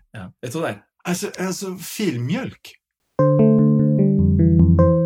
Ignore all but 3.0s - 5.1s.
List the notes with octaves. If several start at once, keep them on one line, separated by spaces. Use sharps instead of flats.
D3 C5
A3
D3
D3
G3
F2
E3
F2
E3 C5